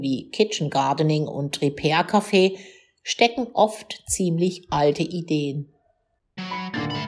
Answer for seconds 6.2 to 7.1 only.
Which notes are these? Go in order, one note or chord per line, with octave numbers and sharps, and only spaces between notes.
F#3
B5 C#7
D#1 D3 A#3 A6
A3 B5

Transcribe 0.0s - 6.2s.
wie Kitchen Gardening und Repair Café stecken oft ziemlich alte Ideen.